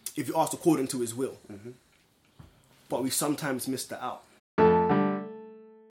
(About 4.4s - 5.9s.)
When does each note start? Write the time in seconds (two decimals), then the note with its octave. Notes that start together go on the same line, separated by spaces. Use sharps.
4.58 F2 A3 A4
4.89 D3 G3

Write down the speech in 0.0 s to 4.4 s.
if you ask according to His will. But we sometimes miss that out.